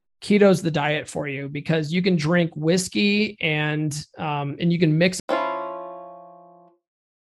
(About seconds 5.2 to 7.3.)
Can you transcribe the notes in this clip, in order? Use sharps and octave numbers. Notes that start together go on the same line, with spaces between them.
F3 C#4 E4 F4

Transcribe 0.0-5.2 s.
keto's the diet for you because you can drink whiskey and um, and you can mix